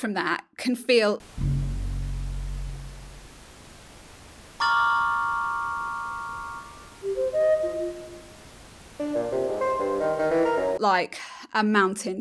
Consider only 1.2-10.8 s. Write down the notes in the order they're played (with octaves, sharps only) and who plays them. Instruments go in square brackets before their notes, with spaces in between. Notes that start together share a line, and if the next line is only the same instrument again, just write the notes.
[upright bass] F#1 C#3
[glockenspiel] A#5 C#6 D6 F6 A6 F#7
[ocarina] G4
C5
D#5
F4
[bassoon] D4
A#2
C3
G#2
C5
G2
D#3
D#3
E3
A#4
F#2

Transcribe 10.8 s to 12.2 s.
like a mountain